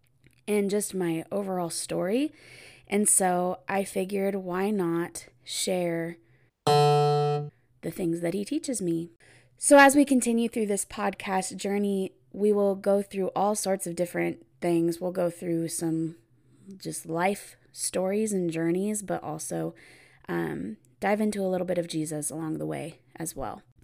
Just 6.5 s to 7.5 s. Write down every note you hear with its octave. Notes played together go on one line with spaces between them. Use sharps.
D3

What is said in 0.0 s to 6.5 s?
and just my overall story. And so I figured, why not share